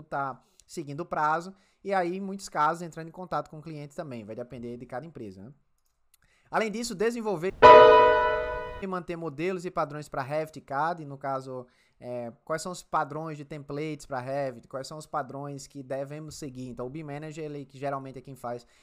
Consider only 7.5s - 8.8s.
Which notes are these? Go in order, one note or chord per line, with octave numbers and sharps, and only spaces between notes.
A4 B4 D#5 B5